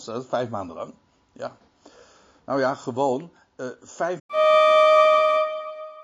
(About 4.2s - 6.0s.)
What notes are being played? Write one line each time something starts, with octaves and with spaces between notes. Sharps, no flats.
D#5 D6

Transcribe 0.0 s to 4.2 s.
staat vijf maanden lang. Ja. Nou ja, gewoon vijf